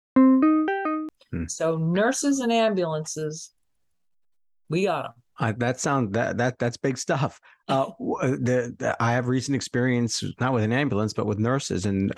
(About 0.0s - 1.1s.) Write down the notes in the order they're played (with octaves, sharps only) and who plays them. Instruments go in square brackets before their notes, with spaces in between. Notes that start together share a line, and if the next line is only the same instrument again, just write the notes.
[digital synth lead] C4
D#4
G4
D#4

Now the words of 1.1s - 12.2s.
Mm. So, nurses and ambulances, we got them. Uh, that sound that that that's big stuff. Uh, the, the, I have recent experience not with an ambulance, but with nurses, and